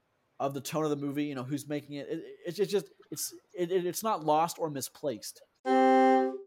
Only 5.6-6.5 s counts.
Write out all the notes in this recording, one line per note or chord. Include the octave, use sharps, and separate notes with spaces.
C4 G4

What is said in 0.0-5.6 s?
of the tone of the movie. You know, who's making it? it, it it's just it's it, it, it's not lost or misplaced